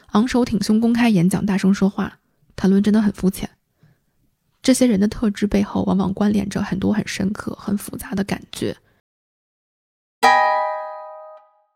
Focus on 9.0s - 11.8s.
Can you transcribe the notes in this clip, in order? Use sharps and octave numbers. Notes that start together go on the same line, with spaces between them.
D#5 G5 G#5 B5